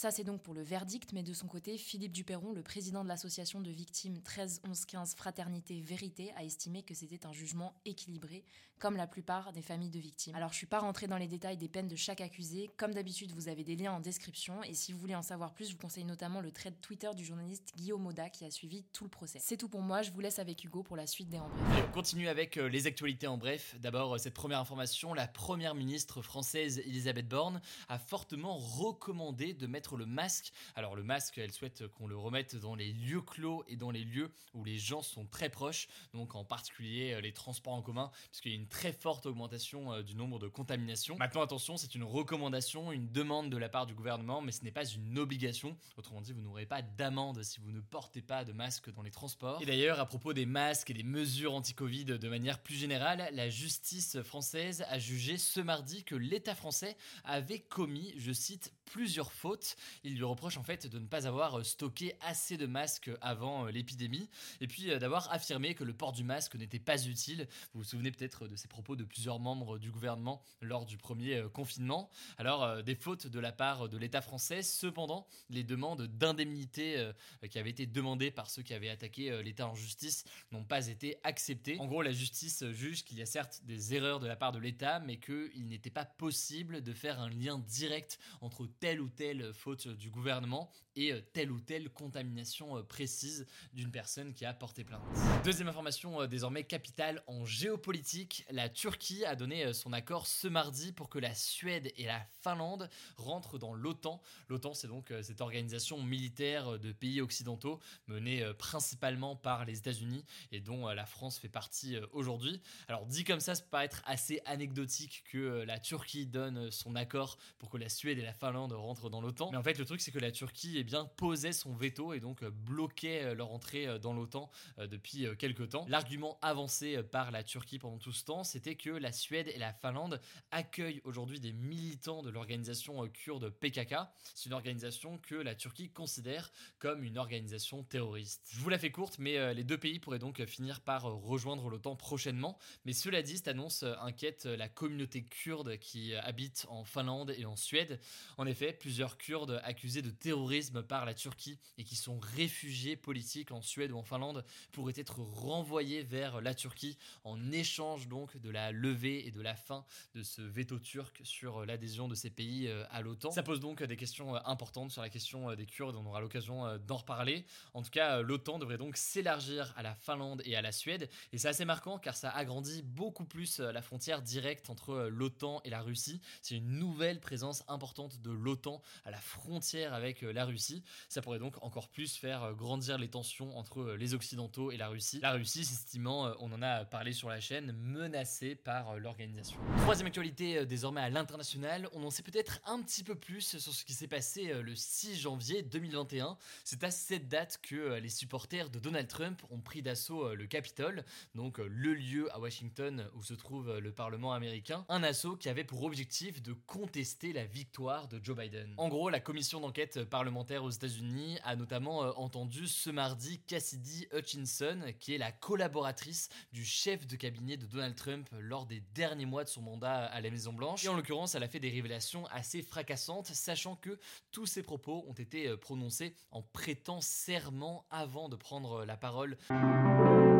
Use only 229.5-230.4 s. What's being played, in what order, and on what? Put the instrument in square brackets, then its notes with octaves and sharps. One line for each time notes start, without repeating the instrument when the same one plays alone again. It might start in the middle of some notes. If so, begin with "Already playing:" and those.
Already playing: [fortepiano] C3
C3
G3
[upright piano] F#3 A3
[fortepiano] C4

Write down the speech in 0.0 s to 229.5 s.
Ça, c'est donc pour le verdict, mais de son côté, Philippe Duperron, le président de l'association de victimes 13 11 15 Fraternité Vérité, a estimé que c'était un jugement équilibré, comme la plupart des familles de victimes. Alors je suis pas rentrée dans les détails des peines de chaque accusé, comme d'habitude vous avez des liens en description, et si vous voulez en savoir plus, je vous conseille notamment le thread Twitter du journaliste Guillaume Moda qui a suivi tout le procès. C'est tout pour moi, je vous laisse avec Hugo pour la suite des en bref. on continue avec euh, les actualités en bref. D'abord, euh, cette première information, la première ministre française Elisabeth Borne a fortement recommandé de mettre le masque. Alors le masque, elle souhaite qu'on le remette dans les lieux clos et dans les lieux où les gens sont très proches, donc en particulier euh, les transports en commun, puisqu'il y a une très forte augmentation du nombre de contaminations. Maintenant attention, c'est une recommandation, une demande de la part du gouvernement, mais ce n'est pas une obligation. Autrement dit, vous n'aurez pas d'amende si vous ne portez pas de masque dans les transports. Et d'ailleurs, à propos des masques et des mesures anti-Covid de manière plus générale, la justice française a jugé ce mardi que l'État français avait commis, je cite, plusieurs fautes. Il lui reproche en fait de ne pas avoir stocké assez de masques avant euh, l'épidémie et puis euh, d'avoir affirmé que le port du masque n'était pas utile. Vous vous souvenez peut-être de ces propos de plusieurs membres du gouvernement lors du premier euh, confinement. Alors des fautes de la part de l'État français, cependant les demandes d'indemnité qui avaient été demandées par ceux qui avaient attaqué l'État en justice n'ont pas été acceptées. En gros la justice juge qu'il y a certes des erreurs de la part de l'État mais qu'il n'était pas possible de faire un lien direct entre telle ou telle faute du gouvernement et euh, telle ou telle contamination euh, précise d'une personne qui a porté plainte. Deuxième information euh, désormais capitale en géopolitique, la Turquie a donné son accord ce mardi pour que la Suède et la Finlande rentrent dans l'OTAN. L'OTAN c'est donc cette organisation militaire de pays occidentaux menée principalement par les États-Unis et dont la France fait partie aujourd'hui. Alors dit comme ça, ça peut être assez anecdotique que la Turquie donne son accord pour que la Suède et la Finlande rentre dans l'OTAN. Mais en fait, le truc, c'est que la Turquie eh bien, posait son veto et donc euh, bloquait euh, leur entrée euh, dans l'OTAN depuis quelques temps. L'argument avancé par la Turquie pendant tout ce temps, c'était que la Suède et la Finlande accueillent aujourd'hui des militants de l'organisation kurde PKK. C'est une organisation que la Turquie considère comme une organisation terroriste. Je vous la fais courte, mais les deux pays pourraient donc finir par rejoindre l'OTAN prochainement. Mais cela dit, cette annonce inquiète la communauté kurde qui habite en Finlande et en Suède. En effet, plusieurs Kurdes accusés de terrorisme par la Turquie et qui sont réfugiés politiques en Suède ou en Finlande pourraient être renvoyés vers la Turquie en échange donc de la levée et de la fin de ce veto turc sur l'adhésion de ces pays euh, à l'OTAN. Ça pose donc des questions euh, importantes sur la question euh, des Kurdes, on aura l'occasion d'en reparler. En tout cas, l'OTAN devrait donc s'élargir à la Finlande et à la Suède et c'est assez marquant car ça agrandit beaucoup plus la frontière directe entre l'OTAN et la Russie. C'est une nouvelle présence importante de l'OTAN à la frontière avec la Russie. Ça pourrait donc encore plus faire euh, grandir les tensions entre euh, les Occidentaux et la Russie. La Russie s'estimant, on en a parlé sur la chaîne, menacée par l'organisation. Troisième actualité désormais à l'international, on en sait peut-être un petit peu plus sur ce qui s'est passé le 6 janvier 2021. C'est à cette date que les supporters de Donald Trump ont pris d'assaut le Capitole, donc le lieu à Washington où se trouve le Parlement américain. Un assaut qui avait pour objectif de contester la victoire de Joe Biden. En gros, la commission d'enquête parlementaire aux États-Unis a notamment euh, entendu ce mardi Cassidy Hutchinson, qui est la collaboratrice du chef de cabinet de Donald Trump lors des derniers mois de son mandat à la Maison-Blanche. Et en l'occurrence, elle a fait des révélations assez fracassantes, sachant que tous ses propos ont été euh, prononcés en prêtant serment avant de prendre la parole